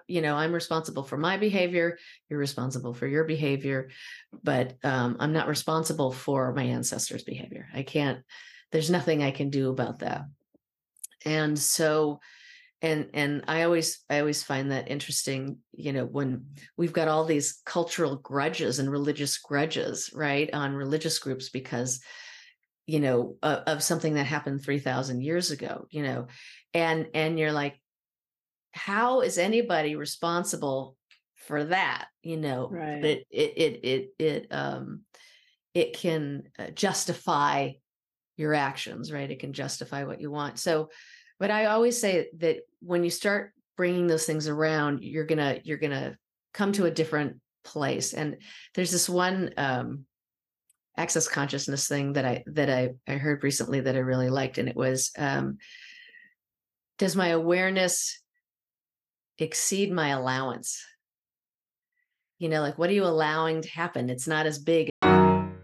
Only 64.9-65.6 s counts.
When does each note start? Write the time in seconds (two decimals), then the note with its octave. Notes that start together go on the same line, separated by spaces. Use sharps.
65.02 F#2 D#3 F#3 F#4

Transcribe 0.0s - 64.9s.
you know, I'm responsible for my behavior. You're responsible for your behavior, but um, I'm not responsible for my ancestors' behavior. I can't, there's nothing I can do about that. And so, and and I always I always find that interesting, you know, when we've got all these cultural grudges and religious grudges, right, on religious groups because you know of, of something that happened 3000 years ago you know? And and you're like how is anybody responsible for that you know? Right. it it it it, it um it can uh, justify your actions right? It can justify what you want. So but i always say that when you start bringing those things around you're gonna you're gonna come to a different place. And there's this one um access consciousness thing that I that I, I heard recently that I really liked, and it was um, does my awareness exceed my allowance? You know, like what are you allowing to happen? It's not as big